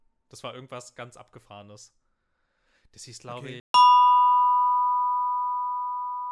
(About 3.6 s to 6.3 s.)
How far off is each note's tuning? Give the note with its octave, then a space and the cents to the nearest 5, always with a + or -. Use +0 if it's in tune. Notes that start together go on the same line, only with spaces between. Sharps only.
B5 +0 D#6 -30